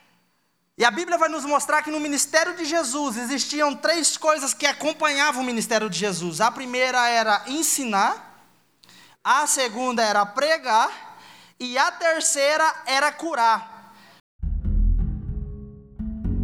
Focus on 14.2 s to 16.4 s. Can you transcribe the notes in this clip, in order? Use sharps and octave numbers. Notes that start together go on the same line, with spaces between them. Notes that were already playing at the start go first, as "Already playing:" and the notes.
D2 D3
E1
D#3 G#3
C#3
A3
F#1